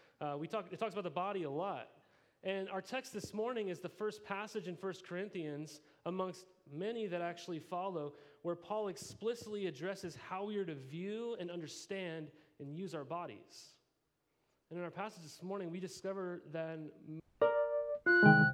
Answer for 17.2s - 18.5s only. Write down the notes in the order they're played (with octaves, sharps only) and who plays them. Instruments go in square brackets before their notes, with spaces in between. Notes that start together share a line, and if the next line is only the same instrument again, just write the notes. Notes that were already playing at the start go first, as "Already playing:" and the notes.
[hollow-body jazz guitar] A#4 [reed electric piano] D5
[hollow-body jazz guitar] F4 [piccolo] F#6
[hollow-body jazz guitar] C2 G5 [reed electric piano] D#3 G#3